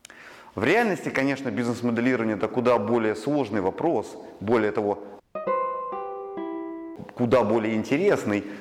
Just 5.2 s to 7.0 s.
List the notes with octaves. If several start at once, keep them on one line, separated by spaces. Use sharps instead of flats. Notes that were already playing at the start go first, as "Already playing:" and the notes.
D#5
B4 C5
G4
E4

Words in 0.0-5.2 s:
В реальности, конечно, бизнес-моделирование это куда более сложный вопрос, более того,